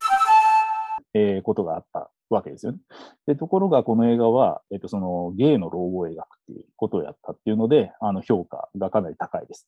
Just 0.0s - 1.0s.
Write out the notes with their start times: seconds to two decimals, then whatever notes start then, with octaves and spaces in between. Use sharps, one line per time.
0.02 E6
0.10 G5
0.18 E6
0.25 A5